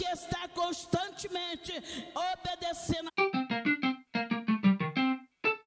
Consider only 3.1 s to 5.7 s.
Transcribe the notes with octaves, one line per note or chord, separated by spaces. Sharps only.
G4
C4
A#3
D4
C4
A#3
A#3
A3
G3
D#3
C4
A4